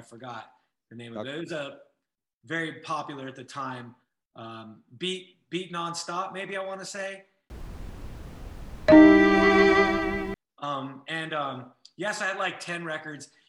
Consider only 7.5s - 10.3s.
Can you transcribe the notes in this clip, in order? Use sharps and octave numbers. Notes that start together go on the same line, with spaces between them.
G3 D#4 E4 G4 D#5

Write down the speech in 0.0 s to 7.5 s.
I forgot the name of it. It was a very popular at the time. Um, beat beat nonstop, maybe I want to say.